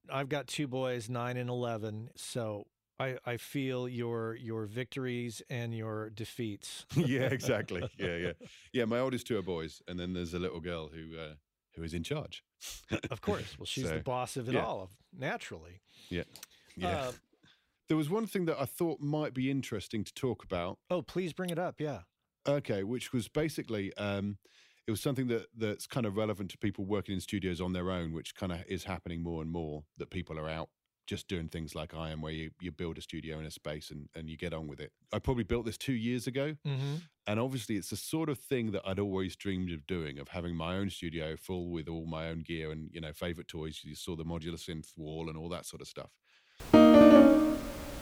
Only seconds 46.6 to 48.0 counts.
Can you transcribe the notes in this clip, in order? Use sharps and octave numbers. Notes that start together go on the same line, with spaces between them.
A#3 D#4
D4
D#4
D4
C#4